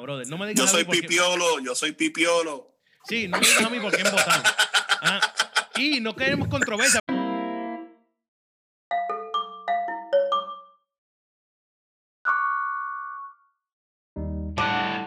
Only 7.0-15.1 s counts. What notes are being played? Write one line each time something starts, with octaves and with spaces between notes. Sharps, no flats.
G3 A#3 C4 E4
F5
A4
D6
F5
E4
C#5
D6
C#6 D6 F6 F#6
D#2 G3 D#4
A2 D3 G3 F#5